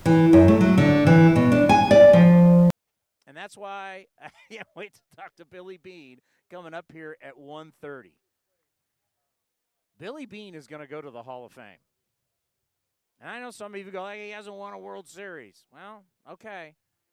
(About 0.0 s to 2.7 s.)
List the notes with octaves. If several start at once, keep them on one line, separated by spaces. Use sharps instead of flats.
E3
F#2
A3
F#3
D3
E3
B2
D4
G#5
D5
F3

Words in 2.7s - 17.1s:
And that's why I can't wait to talk to Billy Beane coming up here at 1.30. Billy Beane is going to go to the Hall of Fame. And I know some of you go, hey, he hasn't won a World Series. Well, okay.